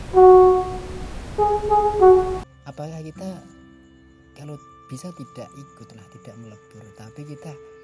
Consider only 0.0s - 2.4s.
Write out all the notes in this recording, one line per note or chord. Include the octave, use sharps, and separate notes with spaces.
F#4
G#4
G#4
F#4